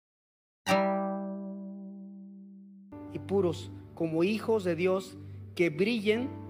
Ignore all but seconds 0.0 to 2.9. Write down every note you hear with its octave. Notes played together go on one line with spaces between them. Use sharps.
G3 E4 G4 A#5 B5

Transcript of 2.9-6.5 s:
y puros como hijos de Dios que brillen